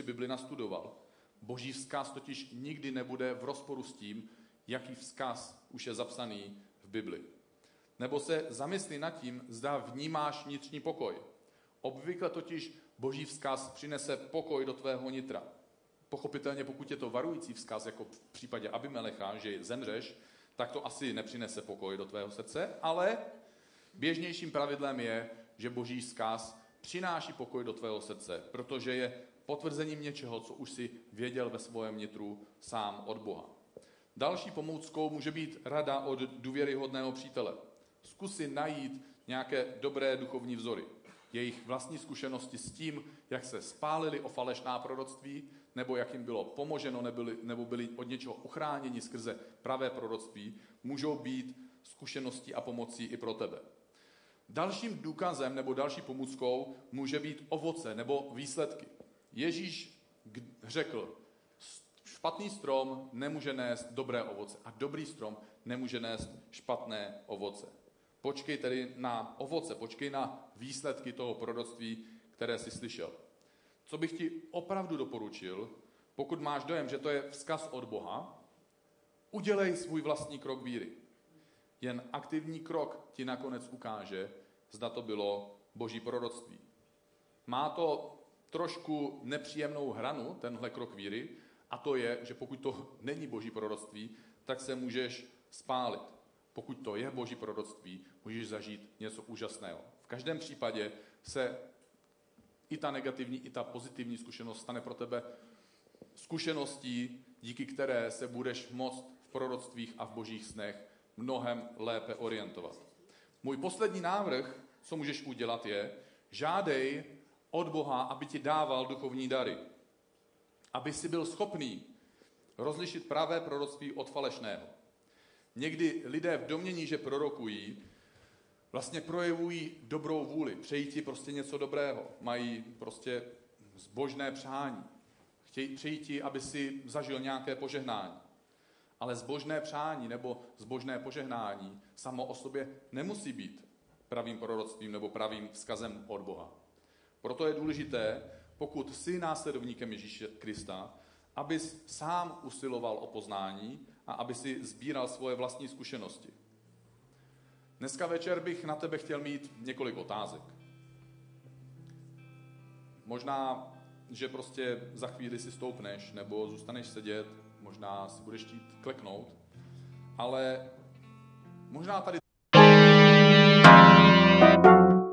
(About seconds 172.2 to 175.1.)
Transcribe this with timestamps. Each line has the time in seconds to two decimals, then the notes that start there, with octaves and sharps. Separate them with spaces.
172.55 D#3 G3 G#3 G#4 C5 G#5 A5
173.64 F2 D#5 G#5 D#6
174.41 E4 D#5 F#5
174.64 F#3 F#4 A4 F5